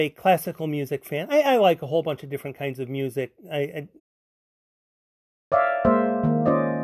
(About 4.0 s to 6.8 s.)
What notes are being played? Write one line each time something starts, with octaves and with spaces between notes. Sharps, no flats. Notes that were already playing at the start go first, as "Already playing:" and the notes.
C#5 D5 E5 F5
G#3 A#3 C5 E5
D#3 A#3
C#4 F4 C5 D5 D#5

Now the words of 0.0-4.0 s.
a classical music fan. I, I like a whole bunch of different kinds of music. I, I,